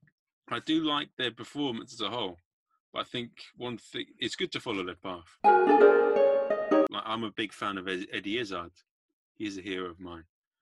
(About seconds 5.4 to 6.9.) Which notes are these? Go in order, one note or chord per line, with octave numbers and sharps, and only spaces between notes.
F#4 A#4 C5 G#5
D4 A4 G#5
G#4 A#4 C5 D5
C#5
D#5
D#4 G4 C#5